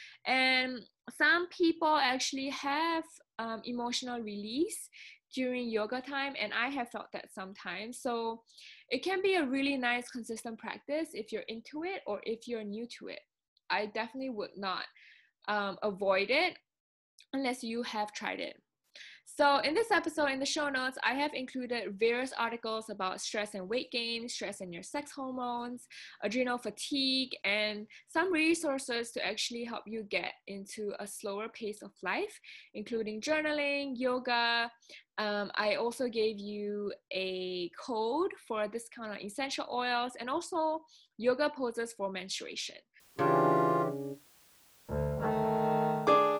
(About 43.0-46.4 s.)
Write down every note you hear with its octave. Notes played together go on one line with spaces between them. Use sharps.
C#3 E3 C#4 D4 F4 G4
D2
D#3 A3
D4 G#4 D6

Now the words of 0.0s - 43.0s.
And some people actually have um, emotional release during yoga time and i have felt that sometimes. So it can be a really nice consistent practice if you're into it or if you're new to it. I definitely would not um, avoid it unless you have tried it so in this episode, in the show notes, I have included various articles about stress and weight gain, stress and your sex hormones, adrenal fatigue, and some resources to actually help you get into a slower pace of life, including journaling, yoga. Um, I also gave you a code for a discount on essential oils and also yoga poses for menstruation.